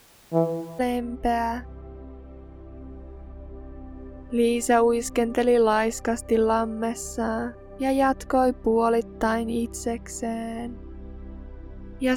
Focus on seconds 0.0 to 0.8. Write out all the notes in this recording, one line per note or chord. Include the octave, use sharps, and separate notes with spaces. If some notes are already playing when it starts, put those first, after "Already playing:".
E3